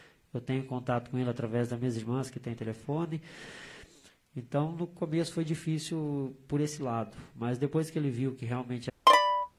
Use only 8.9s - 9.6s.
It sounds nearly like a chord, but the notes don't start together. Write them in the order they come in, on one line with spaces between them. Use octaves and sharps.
C6 D5 B5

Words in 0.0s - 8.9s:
Eu tenho contato com ele através das minhas irmãs que têm telefone. Então, no começo foi difícil por esse lado, mas depois que ele viu que realmente